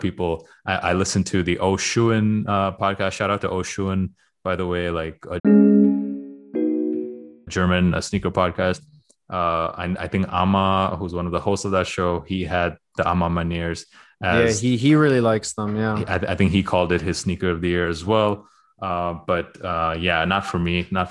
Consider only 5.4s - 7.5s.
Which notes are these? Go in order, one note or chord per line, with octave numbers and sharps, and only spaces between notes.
G#3 C#4 G#4
A#3 D#4 F#4 B4